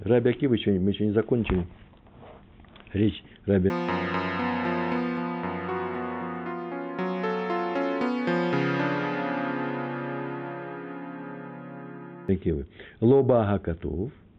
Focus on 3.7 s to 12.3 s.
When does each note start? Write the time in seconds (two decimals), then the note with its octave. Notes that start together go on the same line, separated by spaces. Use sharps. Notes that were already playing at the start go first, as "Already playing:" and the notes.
Already playing: F3 B3
3.88 F#2
4.14 F#2
4.39 B3
4.65 F3
4.92 B3
5.17 F3
5.43 F#2
5.69 F#4
5.95 B3
6.21 F3
6.46 F4
6.72 C#4
6.99 F#3
7.23 A4
7.50 F4
7.75 C#4
8.01 B3
8.27 F3
8.53 C#3
8.79 D4